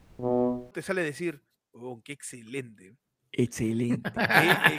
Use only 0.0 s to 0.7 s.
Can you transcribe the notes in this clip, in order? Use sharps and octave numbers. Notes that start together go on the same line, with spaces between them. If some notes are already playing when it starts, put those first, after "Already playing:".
B2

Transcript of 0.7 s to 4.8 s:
te sale decir, oh, qué excelente, Excelente. qué